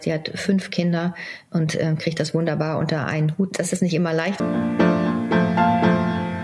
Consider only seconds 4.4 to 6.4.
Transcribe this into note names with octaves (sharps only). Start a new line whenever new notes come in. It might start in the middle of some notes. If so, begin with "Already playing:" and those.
Already playing: A#2 F3 A3 D4
A#2
F3 A3 D4
A#2
F3 A3
A#2 F5 A5
F3 A3